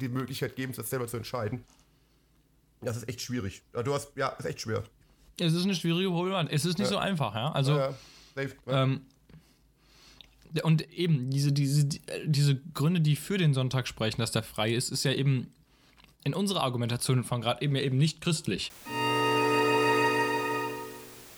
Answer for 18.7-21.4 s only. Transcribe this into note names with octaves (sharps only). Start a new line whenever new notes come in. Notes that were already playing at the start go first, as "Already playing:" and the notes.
B2 D3 A#5 D#6